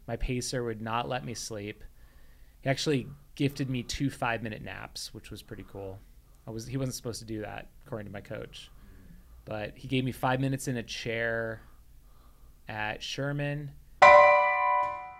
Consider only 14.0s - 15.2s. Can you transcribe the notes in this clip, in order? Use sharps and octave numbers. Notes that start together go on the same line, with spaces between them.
D5 F#5 B5 C6 B6 D7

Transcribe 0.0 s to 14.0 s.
My pacer would not let me sleep. He actually gifted me two five minute naps, which was pretty cool. I was he wasn't supposed to do that according to my coach, but he gave me five minutes in a chair at Sherman,